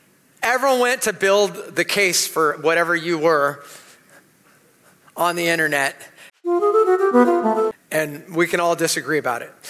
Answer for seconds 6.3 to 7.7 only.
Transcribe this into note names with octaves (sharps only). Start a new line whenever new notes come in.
F4
G#4
A4
F#4
G4
B3
F4
A3
A4